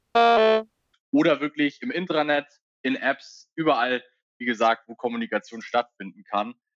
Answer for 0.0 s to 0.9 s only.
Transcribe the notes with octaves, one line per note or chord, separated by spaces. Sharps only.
A#3
A3